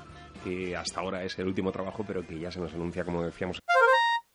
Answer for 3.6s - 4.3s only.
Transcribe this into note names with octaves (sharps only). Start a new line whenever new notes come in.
F5
C5
A#4
C5
A#5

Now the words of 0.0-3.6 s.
Que hasta ahora es el último trabajo, pero que ya se nos anuncia, como decíamos